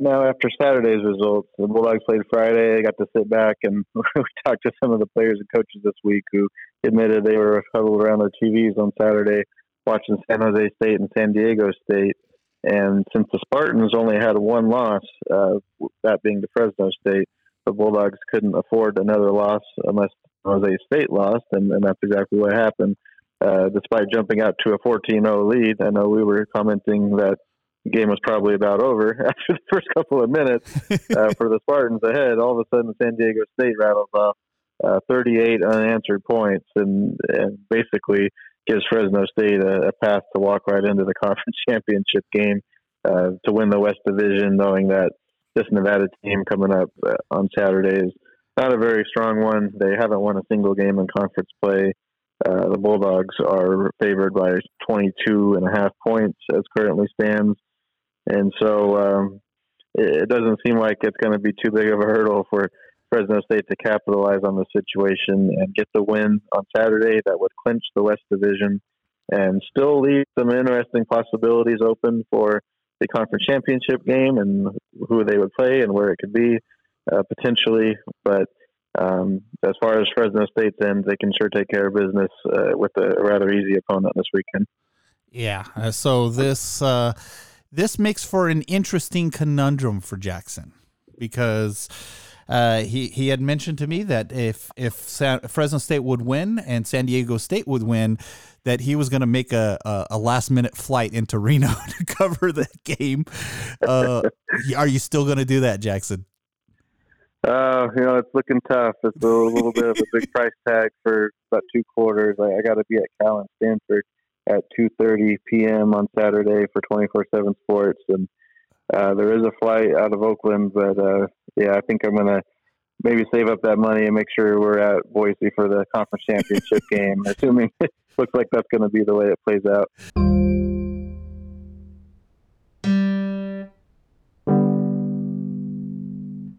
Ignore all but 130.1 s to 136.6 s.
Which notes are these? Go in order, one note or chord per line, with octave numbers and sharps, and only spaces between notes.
G1 D#2 G3 F4 C5 D7
G3
D3 G3 B3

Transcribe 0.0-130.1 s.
Now, after Saturday's results, the Bulldogs played Friday. I got to sit back and we talked to some of the players and coaches this week who admitted they were huddled around their TVs on Saturday watching San Jose State and San Diego State. And since the Spartans only had one loss, uh, that being the Fresno State, the Bulldogs couldn't afford another loss unless San Jose State lost, and, and that's exactly what happened. Uh, despite jumping out to a 14-0 lead, I know we were commenting that game was probably about over after the first couple of minutes uh, for the Spartans ahead. All of a sudden, San Diego State rattles off uh, 38 unanswered points and, and basically gives Fresno State a, a, path to walk right into the conference championship game uh, to win the West Division, knowing that this Nevada team coming up uh, on Saturday is not a very strong one. They haven't won a single game in conference play. Uh, the Bulldogs are favored by 22 and a half points as currently stands. And so um, it, it doesn't seem like it's going to be too big of a hurdle for Fresno State to capitalize on the situation and get the win on Saturday that would clinch the West Division and still leave some interesting possibilities open for the conference championship game and who they would play and where it could be uh, potentially. But um, as far as Fresno State's end, they can sure take care of business uh, with a rather easy opponent this weekend. Yeah. Uh, so this uh, this makes for an interesting conundrum for Jackson because uh, he he had mentioned to me that if if San, Fresno State would win and San Diego State would win, that he was going to make a, a, a, last minute flight into Reno to cover the game. Uh, are you still going to do that, Jackson? Uh, you know, it's looking tough. It's a little bit of a big price tag for about two quarters. I, I got to be at Cal and Stanford at 2:30 p.m. on Saturday for 24/7 Sports, and uh, there is a flight out of Oakland, but uh, yeah, I think I'm gonna maybe save up that money and make sure we're at Boise for the conference championship game, assuming it looks like that's going to be the way it plays out.